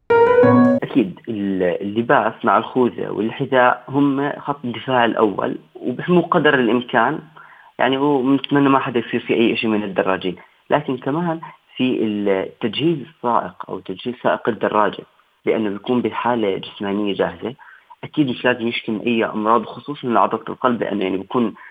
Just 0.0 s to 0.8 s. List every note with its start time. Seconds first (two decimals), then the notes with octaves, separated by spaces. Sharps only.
0.10 A#4
0.27 B4
0.43 B2 C#5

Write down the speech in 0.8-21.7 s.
أكيد. اللباس مع الخوذة والحذاء هم خط الدفاع الأول وبحموا قدر الإمكان يعني ونتمنى ما حدا يصير في أي شيء من الدراجين. لكن كمان في تجهيز السائق أو تجهيز سائق الدراجة لأنه بيكون بحالة جسمانية جاهزة أكيد مش لازم يشكي أي أمراض خصوصا لعضله القلب لأنه يعني بيكون